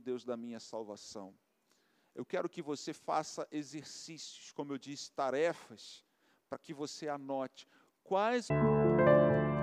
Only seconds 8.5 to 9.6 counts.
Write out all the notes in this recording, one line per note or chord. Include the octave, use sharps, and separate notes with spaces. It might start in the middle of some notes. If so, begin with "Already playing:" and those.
Already playing: D2 D3 E5
A3
F3
C5
D3 D5
D2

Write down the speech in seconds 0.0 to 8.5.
Deus da minha salvação. Eu quero que você faça exercícios, como eu disse, tarefas, para que você anote quais